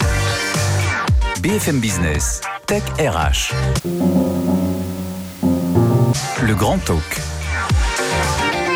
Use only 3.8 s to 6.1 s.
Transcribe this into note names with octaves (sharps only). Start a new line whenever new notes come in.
F3
F#2
F2
F#2
F2
A#2
C3